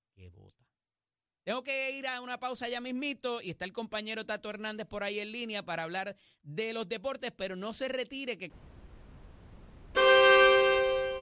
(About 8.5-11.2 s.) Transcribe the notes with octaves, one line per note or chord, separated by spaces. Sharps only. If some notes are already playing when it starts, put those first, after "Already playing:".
G4 C5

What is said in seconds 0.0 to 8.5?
que vota. Tengo que ir a una pausa ya mismito y está el compañero Tato Hernández por ahí en línea para hablar de los deportes, pero no se retire que